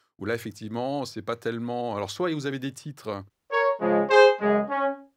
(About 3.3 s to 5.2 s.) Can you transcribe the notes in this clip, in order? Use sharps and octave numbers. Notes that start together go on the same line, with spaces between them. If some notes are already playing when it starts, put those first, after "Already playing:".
A#4 C#5
C#3 F3 G#3
G#4 C5
F#2 C#3 G#3
C#4